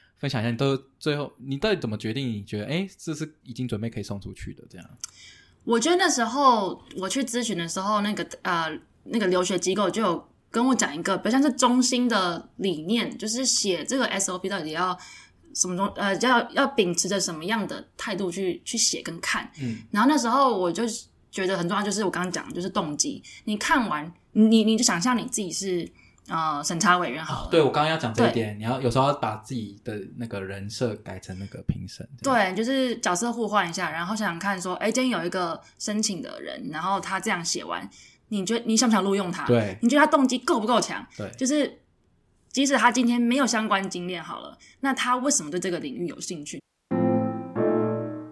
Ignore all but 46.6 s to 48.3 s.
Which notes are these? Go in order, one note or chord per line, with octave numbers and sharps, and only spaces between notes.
A2 F3 C4
A#2 A3 D#4